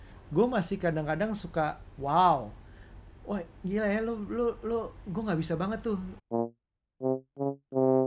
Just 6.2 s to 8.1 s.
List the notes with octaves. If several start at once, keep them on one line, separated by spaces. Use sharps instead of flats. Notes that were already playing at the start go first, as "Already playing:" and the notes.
A#2
C3
C#3
C3